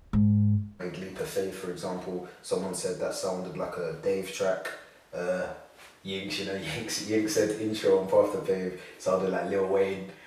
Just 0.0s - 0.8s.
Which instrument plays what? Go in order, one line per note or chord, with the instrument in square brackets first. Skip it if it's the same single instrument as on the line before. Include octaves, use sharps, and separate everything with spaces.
[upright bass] G#2